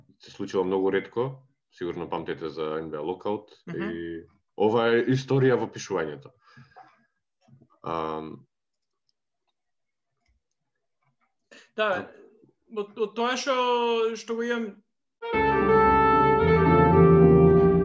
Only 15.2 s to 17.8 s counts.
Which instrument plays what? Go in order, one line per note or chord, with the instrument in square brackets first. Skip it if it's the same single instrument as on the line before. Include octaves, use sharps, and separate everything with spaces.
[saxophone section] A#4
[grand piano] C#2 [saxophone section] A4
[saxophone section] G4
[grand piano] C#3 G3
[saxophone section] A4
[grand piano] C#2
C#3 G3
[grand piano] E2 [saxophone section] A#4
[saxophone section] A4
G4
[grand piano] C#3 F3 A#3 [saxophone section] A4
[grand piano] E2 [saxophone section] G4
[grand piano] C#3 F3 A#3
A#1